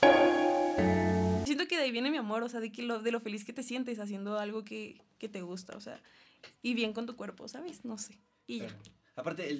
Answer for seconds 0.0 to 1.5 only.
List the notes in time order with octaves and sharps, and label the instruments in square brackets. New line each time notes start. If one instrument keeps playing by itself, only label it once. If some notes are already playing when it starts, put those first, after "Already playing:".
[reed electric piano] C#4 D#4 F4 [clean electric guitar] C#5 G5 G#5
[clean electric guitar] F#2 A3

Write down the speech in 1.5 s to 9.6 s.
siento que de ahí viene mi amor, o sea, de, que lo, de lo feliz que te sientes haciendo algo que, que te gusta, o sea, y bien con tu cuerpo, ¿sabes? No sé. Y ya. Aparte, el